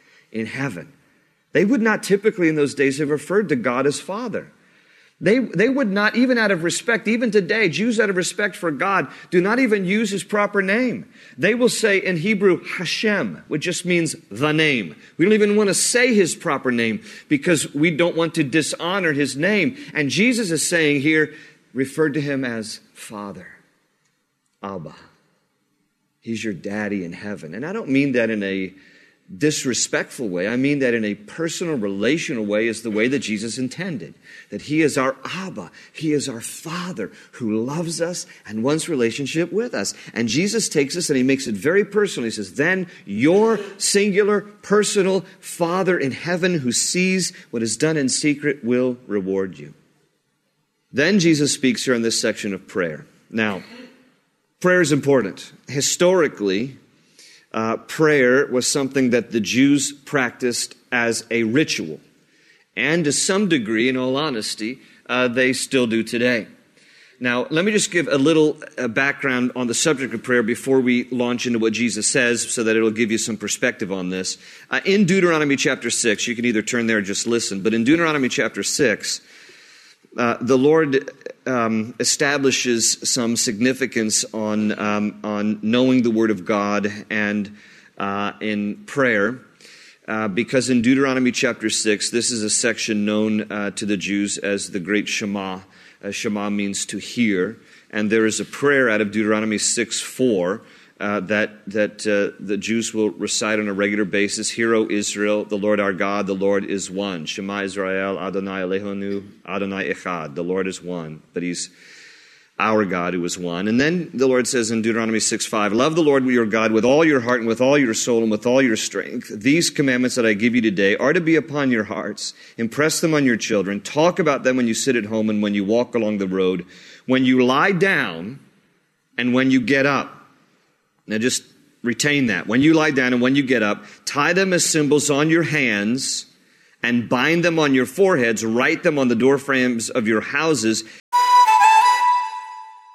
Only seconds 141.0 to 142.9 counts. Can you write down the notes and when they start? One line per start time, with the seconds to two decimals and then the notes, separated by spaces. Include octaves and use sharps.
141.13 B5
141.46 A5
141.60 G#5
141.64 A5
141.82 B5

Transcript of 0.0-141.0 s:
in heaven. They would not typically in those days have referred to God as Father. They, they would not, even out of respect, even today, Jews out of respect for God do not even use his proper name. They will say in Hebrew, Hashem, which just means the name. We don't even want to say his proper name because we don't want to dishonor his name. And Jesus is saying here, referred to him as Father, Abba. He's your daddy in heaven. And I don't mean that in a disrespectful way. I mean that in a personal, relational way is the way that Jesus intended. That He is our Abba. He is our Father who loves us and wants relationship with us. And Jesus takes us and He makes it very personal. He says, then your singular, personal Father in heaven who sees what is done in secret will reward you. Then Jesus speaks here in this section of prayer. Now, prayer is important. Historically, uh, prayer was something that the Jews practiced as a ritual. And to some degree, in all honesty, uh, they still do today. Now, let me just give a little uh, background on the subject of prayer before we launch into what Jesus says so that it'll give you some perspective on this. Uh, in Deuteronomy chapter 6, you can either turn there or just listen, but in Deuteronomy chapter 6, uh, the Lord um, establishes some significance on, um, on knowing the Word of God and uh, in prayer. Uh, because in Deuteronomy chapter 6, this is a section known uh, to the Jews as the Great Shema. Uh, Shema means to hear. And there is a prayer out of Deuteronomy 6 4 uh, that, that uh, the Jews will recite on a regular basis Hear, O Israel, the Lord our God, the Lord is one. Shema Israel, Adonai Elohenu, Adonai Echad. The Lord is one, but He's our God who is one. And then the Lord says in Deuteronomy 6 5, Love the Lord your God with all your heart and with all your soul and with all your strength. These commandments that I give you today are to be upon your hearts. Impress them on your children. Talk about them when you sit at home and when you walk along the road, when you lie down and when you get up. Now just retain that. When you lie down and when you get up, tie them as symbols on your hands and bind them on your foreheads, write them on the doorframes of your houses